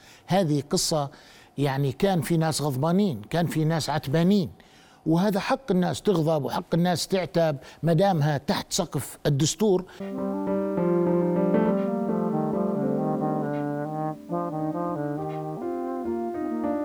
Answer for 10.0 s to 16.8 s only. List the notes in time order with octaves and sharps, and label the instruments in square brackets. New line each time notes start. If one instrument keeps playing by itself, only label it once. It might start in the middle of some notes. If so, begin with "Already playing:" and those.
Already playing: [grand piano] G3
[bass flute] C4
[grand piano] G3
[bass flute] D4
[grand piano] G3
[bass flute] D#4
[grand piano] F3 [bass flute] F4
[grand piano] F3 [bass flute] D#4
[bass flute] F4
D#4
[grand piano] G3 [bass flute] D4
[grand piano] A3
[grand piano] G3 [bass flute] C4
[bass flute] A#3
[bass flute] F3 [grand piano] A3
[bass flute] D#3
[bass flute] F3 [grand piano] G3
[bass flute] D3
[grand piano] C4
[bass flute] D#3
[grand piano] D4
[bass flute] D#3
D3
D#3
[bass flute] F3 [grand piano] D4
[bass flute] D#3
[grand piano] D#4
[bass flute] F3
[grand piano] D#4
[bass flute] D3
[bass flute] D#3 [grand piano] G4
[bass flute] A#3
[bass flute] C4 [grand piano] F4
[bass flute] A#3 [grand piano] F4
[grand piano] D#4
[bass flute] C4
A#3
[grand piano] D4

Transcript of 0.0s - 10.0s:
هذه قصة يعني كان في ناس غضبانين كان في ناس عتبانين. وهذا حق الناس تغضب وحق الناس تعتب ما دامها تحت سقف الدستور.